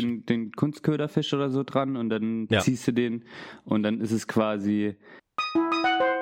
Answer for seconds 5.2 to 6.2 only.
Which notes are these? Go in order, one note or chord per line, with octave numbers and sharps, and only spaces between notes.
D#6
E4
D#6
F#5
C5